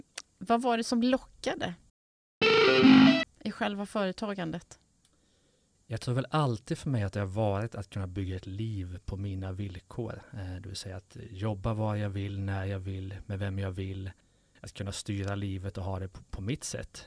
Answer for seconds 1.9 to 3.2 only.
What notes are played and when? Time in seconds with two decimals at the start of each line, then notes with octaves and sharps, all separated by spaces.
2.42 A4 A#4
2.64 G4 C5
2.83 C4 D#4
3.07 E5